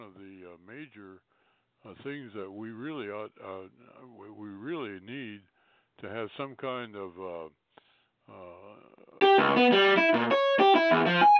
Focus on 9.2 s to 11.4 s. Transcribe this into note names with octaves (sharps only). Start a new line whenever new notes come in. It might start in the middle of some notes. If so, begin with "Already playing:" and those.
G4
C#2
B3
G3
E4
A#2
C#5
G4
E4
E2
F3
G#5